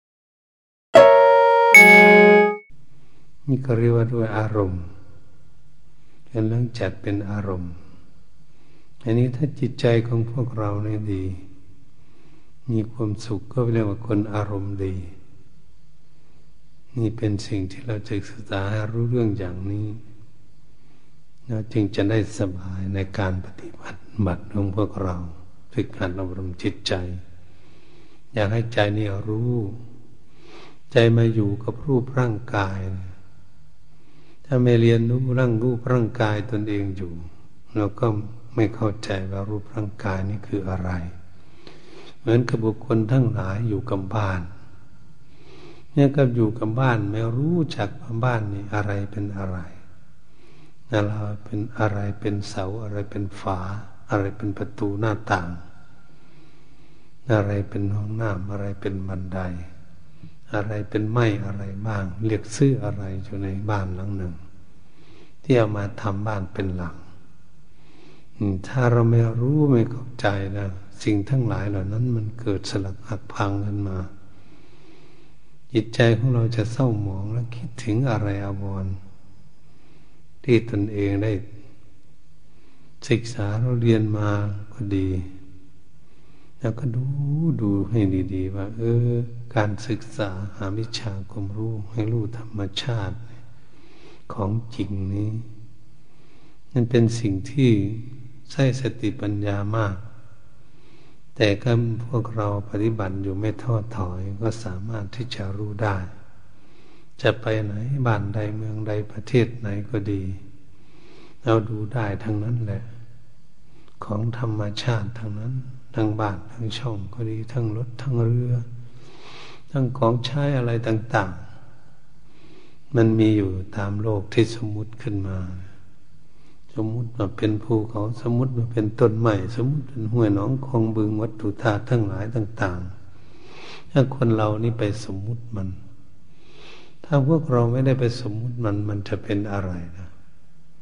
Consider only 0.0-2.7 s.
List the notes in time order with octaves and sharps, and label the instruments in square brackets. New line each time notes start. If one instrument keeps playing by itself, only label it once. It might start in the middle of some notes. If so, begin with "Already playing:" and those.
[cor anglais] A#4 [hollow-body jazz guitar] C#5 E5
[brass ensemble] F#3 G#3 [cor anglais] G#4 [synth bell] C#7